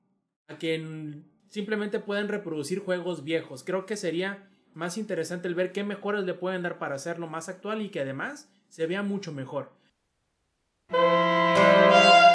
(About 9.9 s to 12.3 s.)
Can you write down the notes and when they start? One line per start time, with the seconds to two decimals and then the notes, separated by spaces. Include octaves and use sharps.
10.94 F3 E4 C5
11.55 G3 G#3
11.91 F5